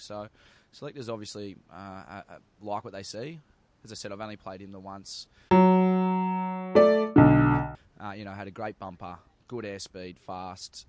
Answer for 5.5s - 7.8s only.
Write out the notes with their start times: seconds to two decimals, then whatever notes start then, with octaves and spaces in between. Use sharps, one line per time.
5.51 F#3
6.75 A3 D5
7.16 B1 D3